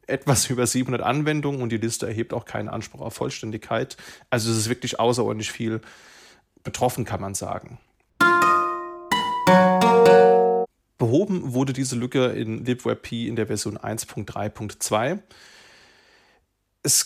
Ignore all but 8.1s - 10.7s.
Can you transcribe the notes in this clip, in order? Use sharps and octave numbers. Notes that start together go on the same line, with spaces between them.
F4
D#5
B5
F#3
A#3
F#3